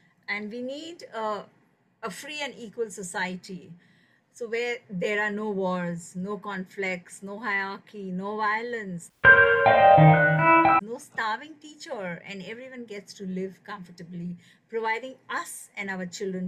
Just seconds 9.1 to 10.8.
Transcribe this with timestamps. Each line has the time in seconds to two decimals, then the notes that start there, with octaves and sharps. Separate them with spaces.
9.25 A#4 C#5 C6 G6
9.66 C5 D5 D#5 F5 G5
9.98 D#3
10.14 F#6
10.39 E4
10.65 G5 E6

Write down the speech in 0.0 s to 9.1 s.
and we need a, a free and equal society. So, where there are no wars, no conflicts, no hierarchy, no violence,